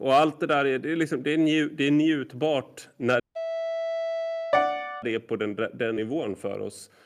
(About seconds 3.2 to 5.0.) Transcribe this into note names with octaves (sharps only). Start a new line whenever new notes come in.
E5
D5 F#5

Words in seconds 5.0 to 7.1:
det är på den, den nivån för oss.